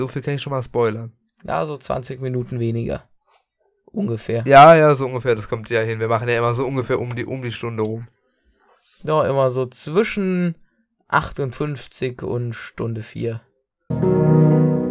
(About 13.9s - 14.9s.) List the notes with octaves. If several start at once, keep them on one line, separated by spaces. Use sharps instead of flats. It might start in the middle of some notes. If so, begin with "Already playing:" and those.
Already playing: E1 D#3
F#3
B3
B3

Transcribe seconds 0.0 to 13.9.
So viel kann ich schon mal spoilern. Ja, so 20 Minuten weniger. Ungefähr. Ja, ja, so ungefähr, das kommt ja hin. Wir machen ja immer so ungefähr um die, um die Stunde rum. Ja, immer so zwischen 58 und Stunde 4.